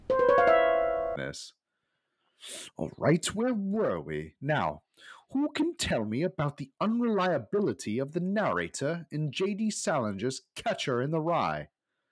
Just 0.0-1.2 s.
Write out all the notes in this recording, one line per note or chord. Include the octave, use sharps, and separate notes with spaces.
C5
B4
C#5
F5
E5